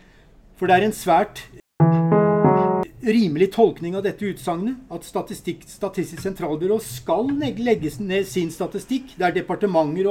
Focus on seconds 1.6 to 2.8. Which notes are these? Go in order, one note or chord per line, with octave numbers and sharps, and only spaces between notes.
E3
G#3
F#3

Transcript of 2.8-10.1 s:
rimelig tolkning av dette utsagnet at Statistisk sentralbyrå skal legge ned sin statistikk der departementer